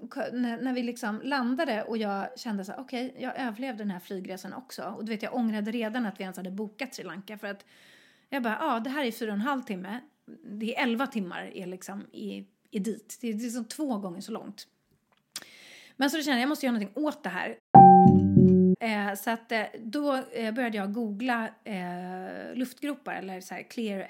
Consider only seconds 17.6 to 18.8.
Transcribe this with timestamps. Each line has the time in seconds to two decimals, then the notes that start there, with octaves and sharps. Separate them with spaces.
17.75 F#3 G5
18.05 G2
18.36 F#3